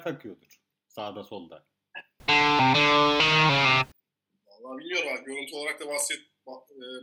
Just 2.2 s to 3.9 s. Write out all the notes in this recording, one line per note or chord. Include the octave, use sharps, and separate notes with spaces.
D3
C3
D3
D#3
C#3
C3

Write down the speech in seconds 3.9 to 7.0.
Vallahi bilmiyorum abi. Görüntü olarak da bahset, ba-